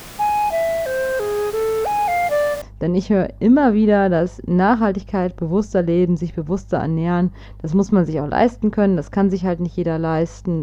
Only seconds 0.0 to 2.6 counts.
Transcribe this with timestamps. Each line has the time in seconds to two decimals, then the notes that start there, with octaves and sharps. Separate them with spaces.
0.19 G#5
0.52 E5
0.86 C5
1.19 G#4
1.52 A4
1.85 G#5
2.08 F5
2.30 D5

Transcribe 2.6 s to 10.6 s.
Denn ich höre immer wieder, dass Nachhaltigkeit, bewusster leben, sich bewusster ernähren, das muss man sich auch leisten können. Das kann sich halt nicht jeder leisten.